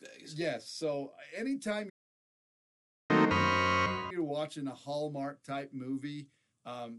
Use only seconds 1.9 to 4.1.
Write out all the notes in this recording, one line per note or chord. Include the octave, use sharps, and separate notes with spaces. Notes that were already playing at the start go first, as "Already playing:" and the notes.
D#3 F#3 A3 A#3 C4 D#4
F#2 C5 D#5 B5 C#6 F6